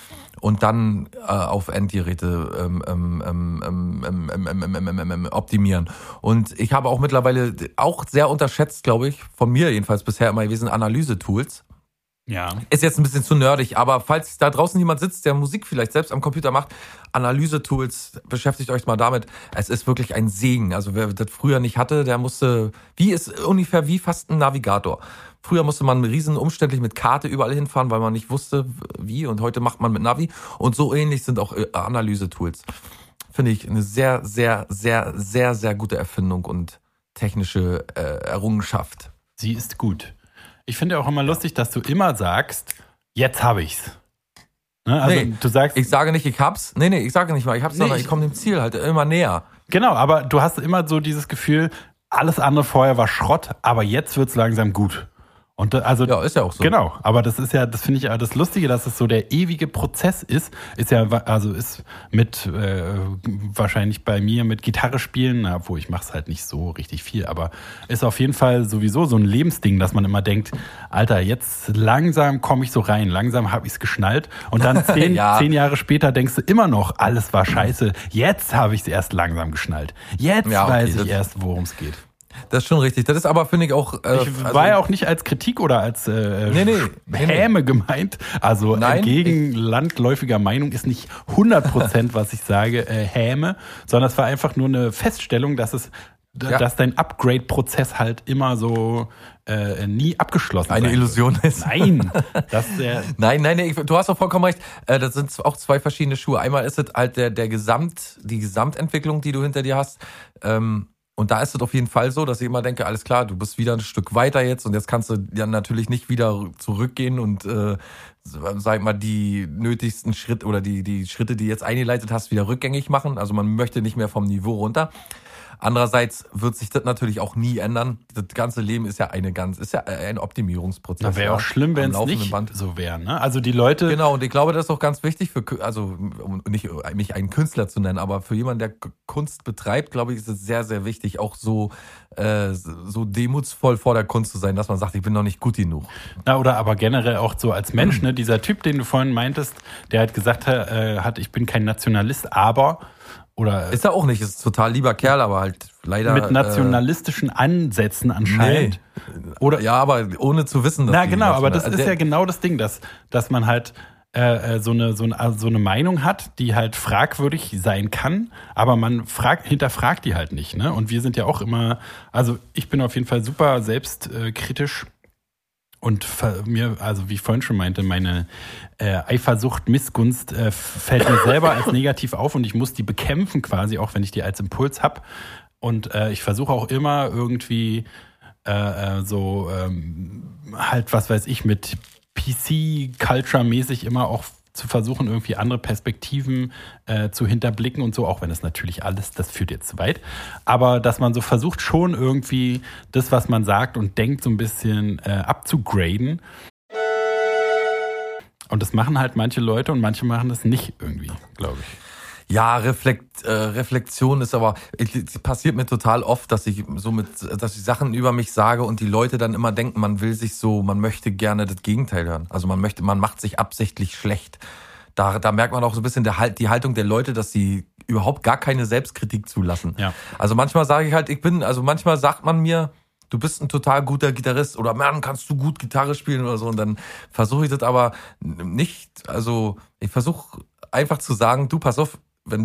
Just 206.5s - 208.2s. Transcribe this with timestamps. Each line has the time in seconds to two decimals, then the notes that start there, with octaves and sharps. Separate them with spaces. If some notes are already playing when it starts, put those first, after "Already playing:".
206.71 A4 E5 F#5